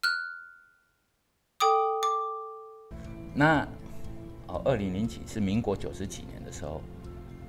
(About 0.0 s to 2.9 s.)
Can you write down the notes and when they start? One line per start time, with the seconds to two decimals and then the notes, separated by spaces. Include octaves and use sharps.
0.03 F6 F#6
1.60 A4 G5 D6 D#6
2.03 D6